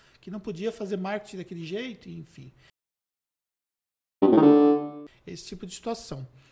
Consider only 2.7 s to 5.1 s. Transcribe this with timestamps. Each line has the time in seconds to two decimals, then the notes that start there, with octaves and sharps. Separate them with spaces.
4.22 G2
4.27 B2
4.32 A2
4.37 D#3
4.42 D3